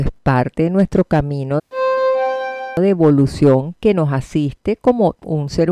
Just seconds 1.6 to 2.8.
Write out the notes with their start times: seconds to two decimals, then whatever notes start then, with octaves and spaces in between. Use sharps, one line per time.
1.74 C5
2.15 G5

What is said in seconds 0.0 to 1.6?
es parte de nuestro camino